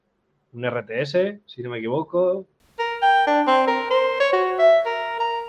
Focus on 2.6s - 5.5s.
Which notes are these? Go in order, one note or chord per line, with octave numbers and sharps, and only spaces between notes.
A#4
G5
D4
C4
A#4
C5
C#5
F#4
E5
A#4
A#5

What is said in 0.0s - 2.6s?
un RTS, si no me equivoco,